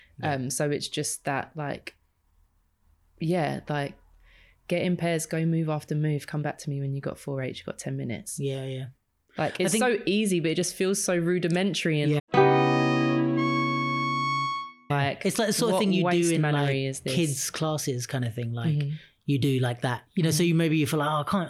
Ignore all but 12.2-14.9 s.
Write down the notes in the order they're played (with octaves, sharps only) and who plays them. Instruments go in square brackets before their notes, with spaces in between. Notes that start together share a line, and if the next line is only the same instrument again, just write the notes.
[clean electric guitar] C#3 D#4 [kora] B3 G4 [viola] E4 C#5 [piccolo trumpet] D#5
[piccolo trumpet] C#6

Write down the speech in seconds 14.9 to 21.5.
like it's like the sort of thing you do in like kids classes kind of thing like Mhm. You do like that you know so you maybe you feel like oh, i can't